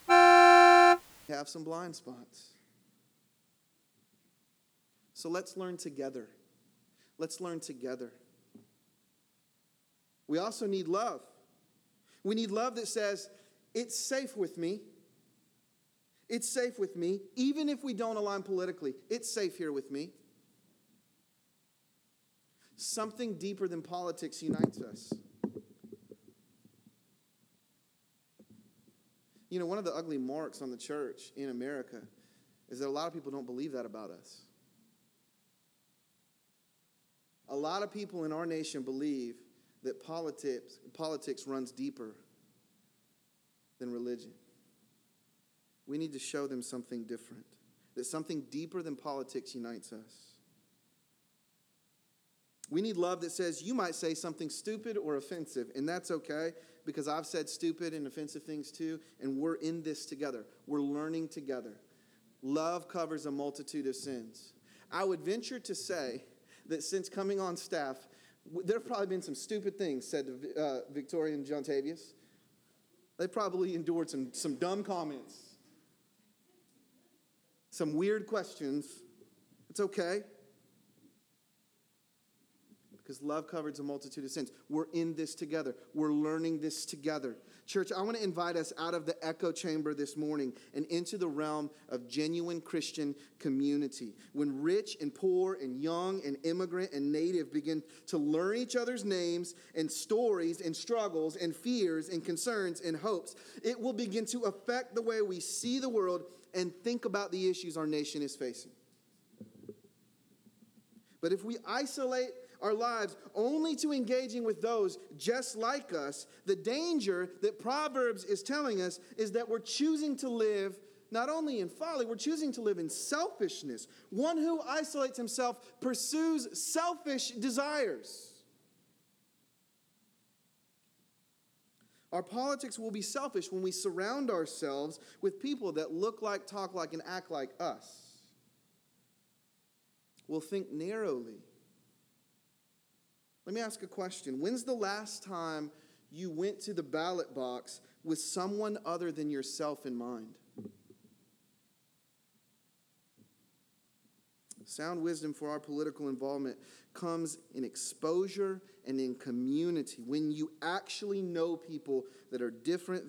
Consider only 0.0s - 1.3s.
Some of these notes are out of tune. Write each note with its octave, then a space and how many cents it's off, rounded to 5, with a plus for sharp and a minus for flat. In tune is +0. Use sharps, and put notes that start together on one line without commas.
F4 +10 G5 +0 E6 +35